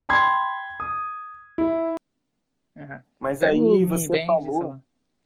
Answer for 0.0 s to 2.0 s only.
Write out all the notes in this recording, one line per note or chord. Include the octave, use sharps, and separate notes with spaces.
G5 B5 C6 G#6
D#6
E4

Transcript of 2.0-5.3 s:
Uhum. Mas aí você falou...